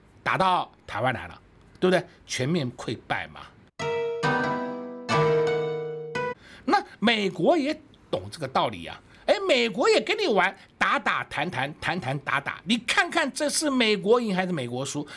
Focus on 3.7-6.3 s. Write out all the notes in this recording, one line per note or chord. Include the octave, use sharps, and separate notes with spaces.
A#4 E5
G3 B3 D#4 D5
E4
D#3 E4 A4 D5 F#5 A5
F#5
B4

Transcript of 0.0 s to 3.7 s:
打到台湾来了，对不对？全面溃败嘛。